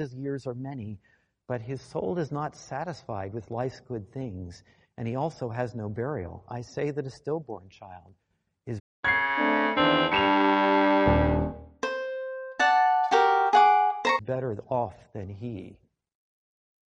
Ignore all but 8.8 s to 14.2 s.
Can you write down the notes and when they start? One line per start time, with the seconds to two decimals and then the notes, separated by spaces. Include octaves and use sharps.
9.04 C#3 G#6 C7
9.38 A3 C4 D4
9.77 E2 D#3 C4 D4 A5
10.12 G2 G3 D4 C#7 E7 F7
11.06 D#1
11.83 C5
12.59 D5 F#5 A5
13.11 F#4 G4 A#4
13.53 G#4 F#5 D6
14.05 C5 A#5 C#6